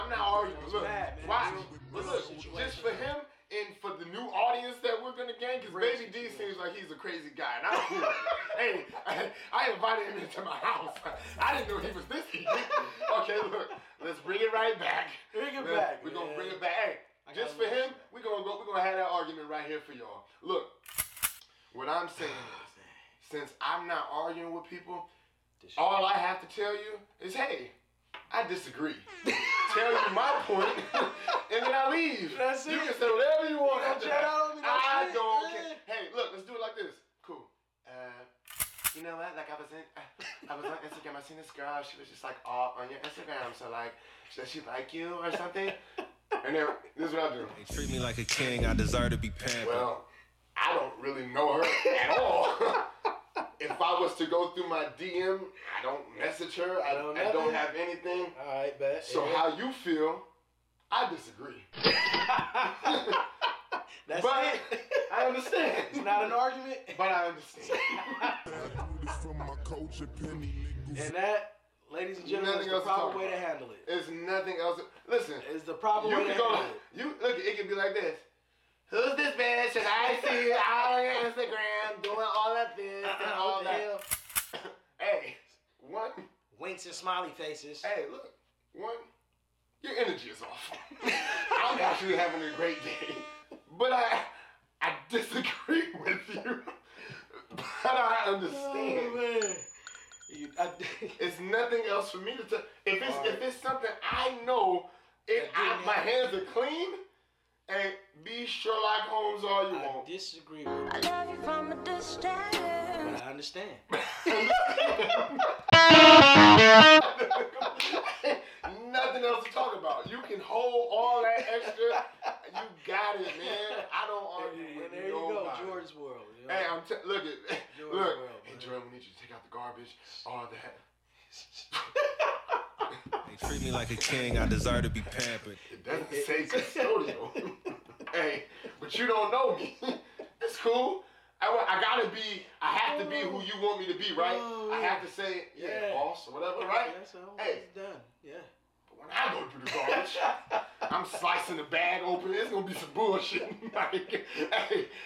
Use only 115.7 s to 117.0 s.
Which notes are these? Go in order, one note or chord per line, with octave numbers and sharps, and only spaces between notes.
E4
D#4 E4
C#4
G#2
A3
D#4